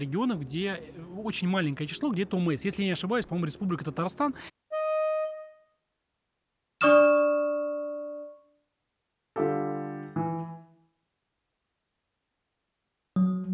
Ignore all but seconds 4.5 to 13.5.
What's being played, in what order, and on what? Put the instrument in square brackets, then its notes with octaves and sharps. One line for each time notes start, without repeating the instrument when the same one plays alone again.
[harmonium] D#5
[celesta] D4 D5 C#6 D#6 F6 E7
[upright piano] D3 G3 F4 G4 A4
E3
[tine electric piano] F#3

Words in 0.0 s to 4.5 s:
регионов, где очень маленькое число, где это ОМС. Если я не ошибаюсь, по-моему, Республика Татарстан,